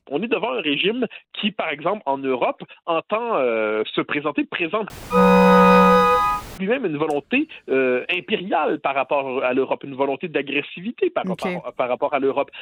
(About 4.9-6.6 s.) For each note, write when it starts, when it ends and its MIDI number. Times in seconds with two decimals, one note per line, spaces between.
5.12 6.10 54
5.12 6.14 71
5.12 6.36 80
5.12 6.36 83
5.12 6.36 87